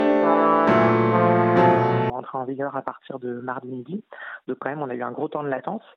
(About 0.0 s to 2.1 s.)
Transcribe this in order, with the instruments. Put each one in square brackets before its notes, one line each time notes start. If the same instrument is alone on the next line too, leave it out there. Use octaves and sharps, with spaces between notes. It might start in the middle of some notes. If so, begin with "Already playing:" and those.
Already playing: [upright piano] A3 D4 G4 C5
[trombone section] E3
[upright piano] A#2 F#3 A3
[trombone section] F3
[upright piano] B2 F#3 A3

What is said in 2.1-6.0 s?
rentrées en vigueur à partir de mardi midi. Donc quand même, on a eu un gros temps de latence.